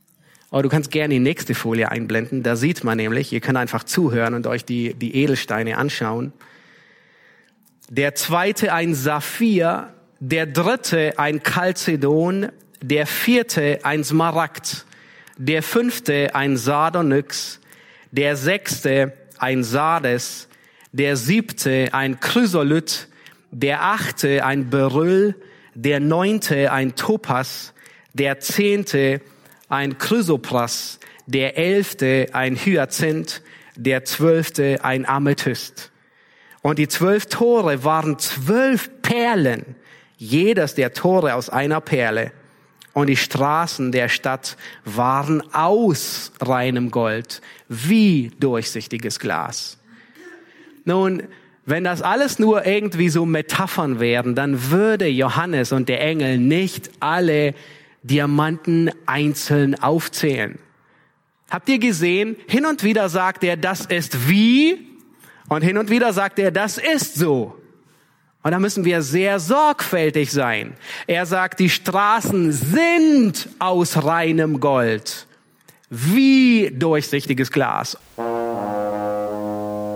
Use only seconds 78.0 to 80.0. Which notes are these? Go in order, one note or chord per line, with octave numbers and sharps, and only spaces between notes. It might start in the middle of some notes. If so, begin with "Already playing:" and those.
A#2
G#2
G#2
G#2